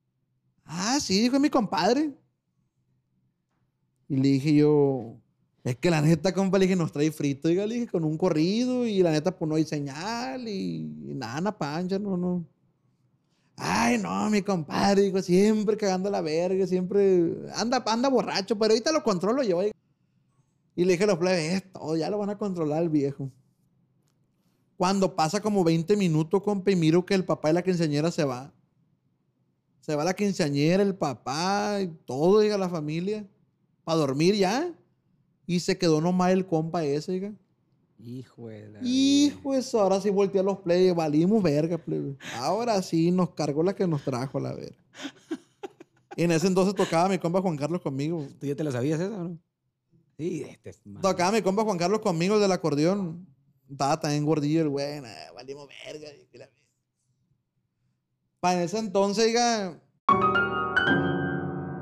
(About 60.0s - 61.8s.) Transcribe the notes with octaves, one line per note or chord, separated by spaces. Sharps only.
E2 B2 G3 C#6
D#6
F6
F#6
G1 F#2 C#3 F3 G6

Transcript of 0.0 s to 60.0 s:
Ah, sí, dijo es mi compadre. Y le dije yo, es que la neta, compa, le dije, nos trae frito, diga, le dije, con un corrido, y la neta, pues no hay señal, y, y nada, na pancha, no, no. Ay, no, mi compadre, dijo, siempre cagando la verga, siempre anda, anda borracho, pero ahorita lo controlo yo. oiga. Y le dije a los plebes, esto, ya lo van a controlar el viejo. Cuando pasa como 20 minutos, compa, y miro que el papá y la quinceañera se va. Se va la quinceañera, el papá, y todo, diga, la familia, para dormir ya. Y se quedó nomás el compa ese, diga. Hijo de la Hijo eso, ahora sí volteé a los plebes, valimos verga, plebe. Ahora sí nos cargó la que nos trajo la verga. Y en ese entonces tocaba mi compa Juan Carlos conmigo. ¿Tú ya te lo sabías esa, no? Sí, este es mal. Tocaba mi compa Juan Carlos conmigo, el del acordeón. Estaba también gordillo el güey, nah, valimos la verga. Para ese entonces, diga,